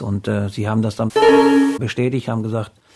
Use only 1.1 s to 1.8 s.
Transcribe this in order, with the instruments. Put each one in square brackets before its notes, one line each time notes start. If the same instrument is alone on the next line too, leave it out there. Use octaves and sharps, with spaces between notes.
[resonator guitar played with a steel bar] A4
A#4
C#4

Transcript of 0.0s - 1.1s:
Und äh, sie haben das dann